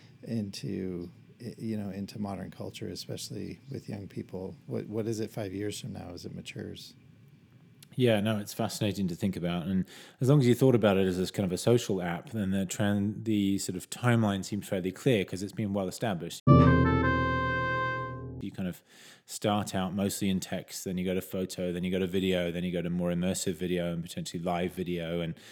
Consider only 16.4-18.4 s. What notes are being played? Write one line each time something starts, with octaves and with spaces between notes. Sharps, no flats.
E1 E2 C3 D5
C5
A4
C5